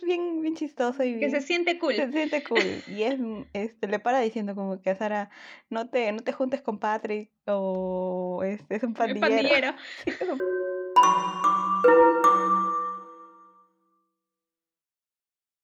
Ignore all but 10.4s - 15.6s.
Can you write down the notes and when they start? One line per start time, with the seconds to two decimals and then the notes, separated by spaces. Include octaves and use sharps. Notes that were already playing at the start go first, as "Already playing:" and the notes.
Already playing: F#4 C#5
10.96 B5
11.03 C#6
11.44 D6
11.84 E4 B4
12.24 D6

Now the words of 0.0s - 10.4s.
bien, bien chistoso y Que bien... se siente cool. Se siente cool. Y es, este, le para diciendo como que a Sara, no te, no te juntes con Patrick o es, es un pandillero. pandillero. Sí, es un